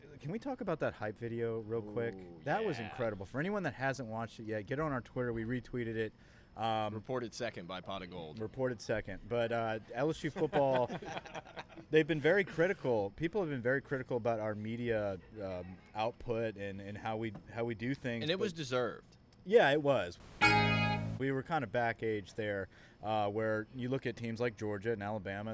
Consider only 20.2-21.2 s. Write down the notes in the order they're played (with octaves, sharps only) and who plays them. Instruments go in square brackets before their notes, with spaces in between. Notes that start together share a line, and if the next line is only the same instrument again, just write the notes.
[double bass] A1 [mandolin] D#4 F6 [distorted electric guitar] G#4 [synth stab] G#5 C#7 D#7